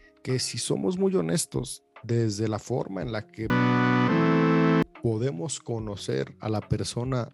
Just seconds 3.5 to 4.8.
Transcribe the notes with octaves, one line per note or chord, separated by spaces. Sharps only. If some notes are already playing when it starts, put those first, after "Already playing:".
Already playing: B2 F#3 B3 D4
E3 A3 C4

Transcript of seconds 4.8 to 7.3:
podemos conocer a la persona